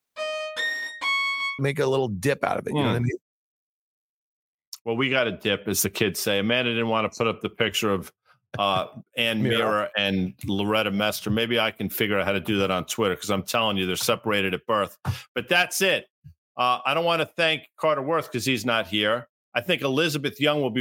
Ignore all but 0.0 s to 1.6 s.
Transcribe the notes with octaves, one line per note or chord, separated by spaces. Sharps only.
D#5
A#6
C#6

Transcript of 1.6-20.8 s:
make a little dip out of it. You mm. know what I hmm. mean? Well, we got a dip, as the kids say. Amanda didn't want to put up the picture of uh, Anne Meara and Loretta Mester. Maybe I can figure out how to do that on Twitter because I'm telling you, they're separated at birth. But that's it. Uh, I don't want to thank Carter Worth because he's not here. I think Elizabeth Young will be